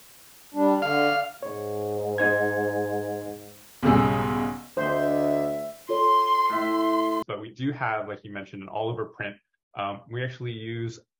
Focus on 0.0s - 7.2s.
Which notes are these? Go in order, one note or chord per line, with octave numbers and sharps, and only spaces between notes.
G3 D4
D3 F5
G#2 C#5
D#4 C5 G#6
B1 G#2 C#3 G3 G#4 E6
D2 D4 C5 D#5 E5
F4 A4 C#5 C6
A2 E5 C6